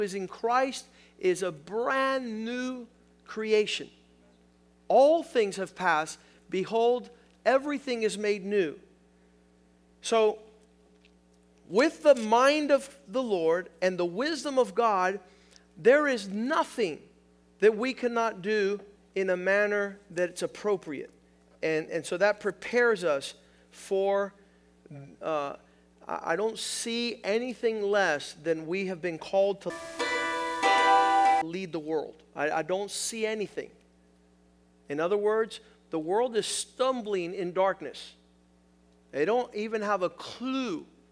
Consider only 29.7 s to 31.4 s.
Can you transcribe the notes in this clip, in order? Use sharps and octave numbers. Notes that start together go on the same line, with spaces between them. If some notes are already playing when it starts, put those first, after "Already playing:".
Already playing: E4 D5
E4 B4 D5
E4 G4 B4 D5 B5
G5
E4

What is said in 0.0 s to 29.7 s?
is in Christ is a brand new creation. All things have passed. Behold, everything is made new. So, with the mind of the Lord and the wisdom of God, there is nothing that we cannot do in a manner that's appropriate. And, and so that prepares us for uh, I don't see anything less than we have been called to